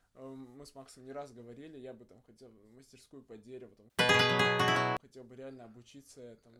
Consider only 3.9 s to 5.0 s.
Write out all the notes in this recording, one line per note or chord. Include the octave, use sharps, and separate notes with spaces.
B2 B4
B2 G#4
B4
F#3
G#4
B2
B2 F#4
E4
F#3 F#4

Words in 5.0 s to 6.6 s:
хотел бы реально обучиться этому.